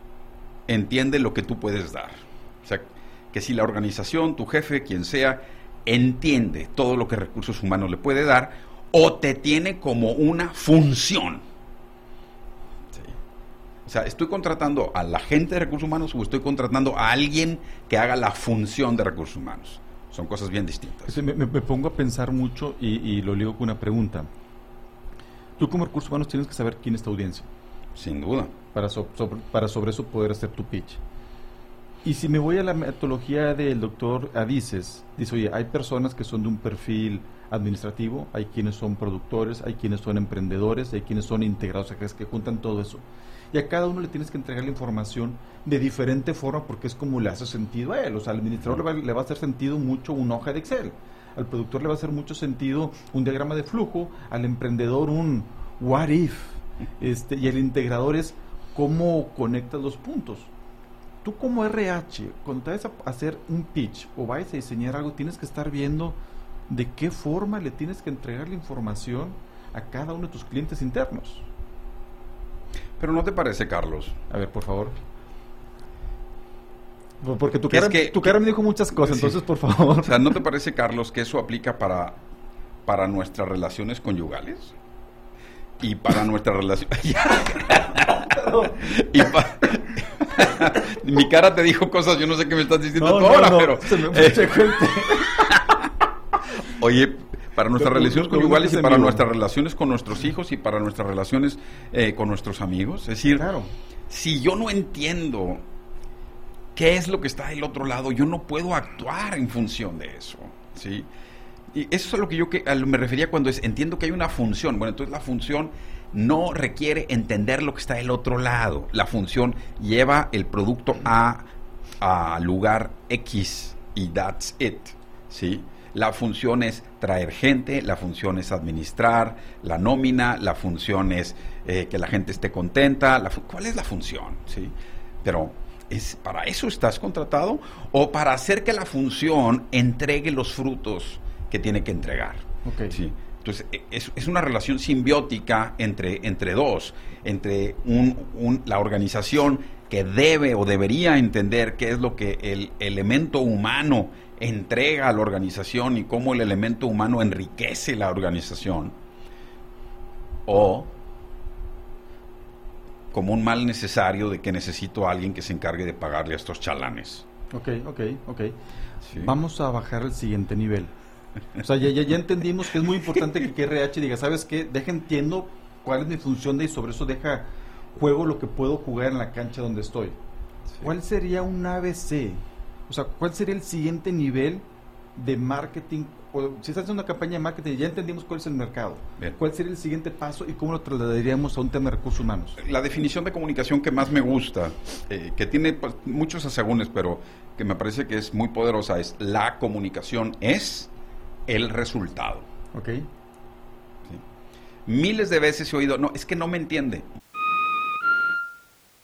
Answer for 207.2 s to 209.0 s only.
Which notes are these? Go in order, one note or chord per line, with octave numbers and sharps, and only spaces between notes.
D#6
F6